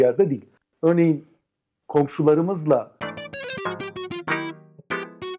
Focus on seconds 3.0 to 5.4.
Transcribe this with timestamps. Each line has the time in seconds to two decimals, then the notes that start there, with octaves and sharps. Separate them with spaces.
3.02 G#2 E3 A3 D4 D5
3.18 D5
3.34 C#5
3.44 B4
3.49 C5
3.58 G4
3.65 G#2 F3 G#3 F#4
3.81 G4
3.97 F#4
4.12 F4
4.28 D#3 F#3 A#3 D#4 E4 G4
4.91 F3 G#3 B3 E4 G4 A4
5.22 F#4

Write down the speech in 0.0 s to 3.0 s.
yerde değil. Örneğin komşularımızla